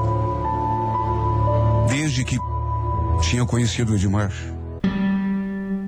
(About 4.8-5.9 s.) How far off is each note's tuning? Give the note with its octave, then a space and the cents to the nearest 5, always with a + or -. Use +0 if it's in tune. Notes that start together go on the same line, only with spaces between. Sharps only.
G3 -10